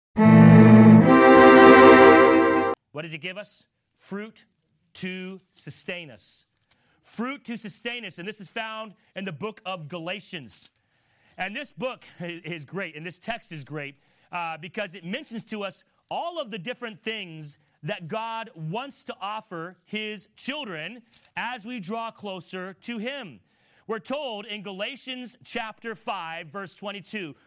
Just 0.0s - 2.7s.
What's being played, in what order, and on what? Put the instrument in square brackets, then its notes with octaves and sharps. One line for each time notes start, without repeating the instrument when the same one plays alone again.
[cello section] A#2 E3 A3
C4 E4 G4 A#4 C5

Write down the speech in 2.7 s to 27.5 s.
what does He give us? Fruit to sustain us. Fruit to sustain us. And this is found in the book of Galatians. And this book is great, and this text is great uh, because it mentions to us all of the different things that God wants to offer His children as we draw closer to Him. We're told in Galatians chapter 5, verse 22,